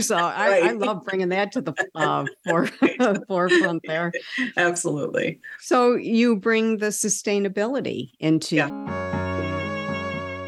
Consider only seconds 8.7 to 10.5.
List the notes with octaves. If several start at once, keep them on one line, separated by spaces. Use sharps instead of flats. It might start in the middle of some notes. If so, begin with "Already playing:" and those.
Already playing: G#3 C#4
F#2 C#5
F#2
D#3
G#3
F#2
F#2